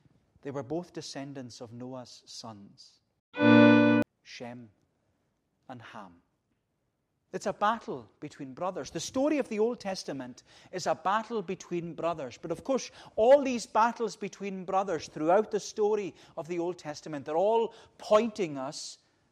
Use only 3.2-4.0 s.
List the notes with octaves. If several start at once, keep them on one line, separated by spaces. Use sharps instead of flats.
A#2 D4 B4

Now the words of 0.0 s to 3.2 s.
they were both descendants of Noah's sons,